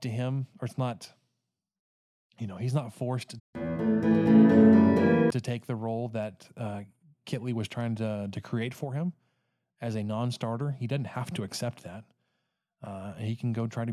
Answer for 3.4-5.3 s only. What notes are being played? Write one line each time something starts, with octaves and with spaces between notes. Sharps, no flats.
E2
E2 A3
E3 A3
G#3
C#3 A3
F#2 A3
G3
E3 A#3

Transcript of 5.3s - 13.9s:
to take the role that uh, Kittley was trying to to create for him as a non-starter. He doesn't have to accept that. Uh, he can go try to